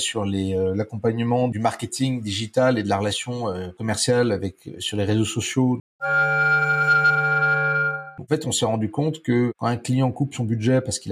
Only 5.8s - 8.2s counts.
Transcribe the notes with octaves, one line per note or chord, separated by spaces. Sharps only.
D3 C#5 G5 F6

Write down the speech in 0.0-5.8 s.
sur l'accompagnement du marketing digital et de la relation commerciale avec sur les réseaux sociaux.